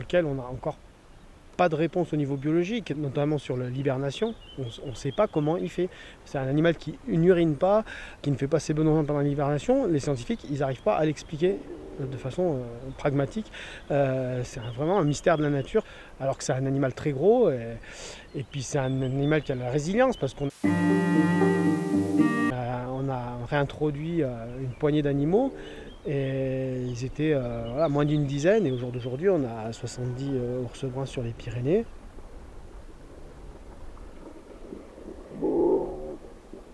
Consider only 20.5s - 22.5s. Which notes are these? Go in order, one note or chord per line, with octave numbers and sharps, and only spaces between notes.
G2 F3
G4
D#3
G4
D#3
G2
D#3 A#3